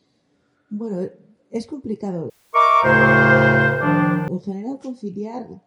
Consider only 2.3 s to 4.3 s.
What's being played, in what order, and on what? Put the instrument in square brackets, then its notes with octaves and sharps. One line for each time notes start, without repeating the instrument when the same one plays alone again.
[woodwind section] A#4 D#5 E5 A#5 C#6 D6
D2 A2 C#3 A#4 C5
D#3 F3 D4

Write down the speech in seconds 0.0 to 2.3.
Bueno, es complicado.